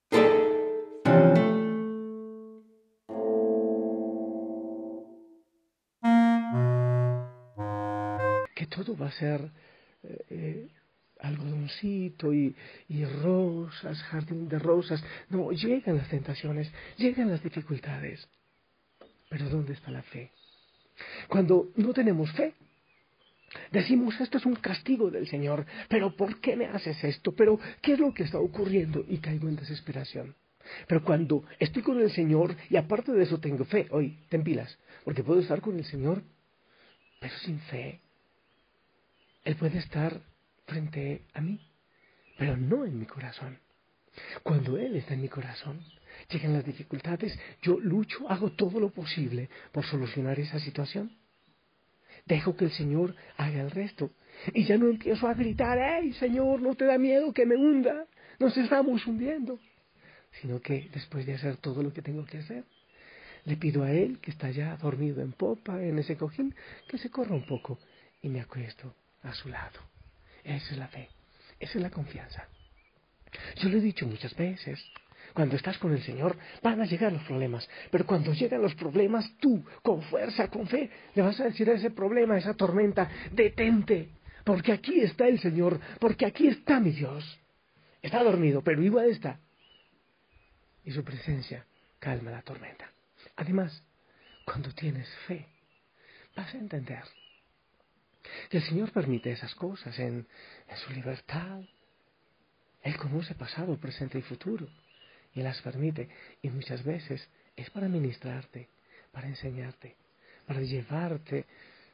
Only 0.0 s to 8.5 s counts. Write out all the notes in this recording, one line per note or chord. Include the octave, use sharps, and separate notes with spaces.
D#4 G#4 A4 B4 D5 E5
C3 E3 F3 C#4 D4
A3
A2 C3 A#3
A#3
B2
G#2
C5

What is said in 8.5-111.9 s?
todo va a ser eh, eh, algodoncito y, y, rosas, jardín de rosas. No, llegan las tentaciones, llegan las dificultades. Pero ¿dónde está la fe? Cuando no tenemos fe, decimos esto es un castigo del Señor, pero ¿por qué me haces esto? Pero ¿qué es lo que está ocurriendo? Y caigo en desesperación. Pero cuando estoy con el Señor y aparte de eso tengo fe, hoy ten pilas, porque puedo estar con el Señor, pero sin fe. Él puede estar frente a mí, pero no en mi corazón. Cuando Él está en mi corazón, llegan las dificultades, yo lucho, hago todo lo posible por solucionar esa situación. Dejo que el Señor haga el resto. Y ya no empiezo a gritar, ¡Ey, Señor, no te da miedo que me hunda! Nos estamos hundiendo sino que después de hacer todo lo que tengo que hacer, le pido a él, que está ya dormido en popa, en ese cojín, que se corra un poco y me acuesto a su lado. Esa es la fe, esa es la confianza. Yo lo he dicho muchas veces, cuando estás con el Señor van a llegar los problemas, pero cuando llegan los problemas tú, con fuerza, con fe, le vas a decir a ese problema, a esa tormenta, detente, porque aquí está el Señor, porque aquí está mi Dios. Está dormido, pero igual está y su presencia calma la tormenta. Además, cuando tienes fe, vas a entender que el Señor permite esas cosas en, su libertad. Él conoce pasado, presente y futuro y las permite. Y muchas veces es para ministrarte, para enseñarte, para llevarte